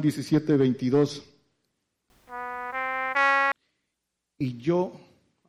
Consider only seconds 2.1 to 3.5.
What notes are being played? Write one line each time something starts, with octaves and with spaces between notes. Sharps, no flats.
B3
C4
C#4